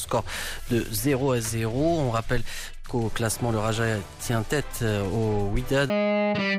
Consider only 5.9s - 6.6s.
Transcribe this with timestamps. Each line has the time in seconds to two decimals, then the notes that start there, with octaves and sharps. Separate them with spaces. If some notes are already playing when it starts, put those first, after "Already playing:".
Already playing: G#3
6.35 G#3
6.39 G3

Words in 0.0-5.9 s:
score de 0 à 0. On rappelle au classement, le Raja tient tête euh, au Wydad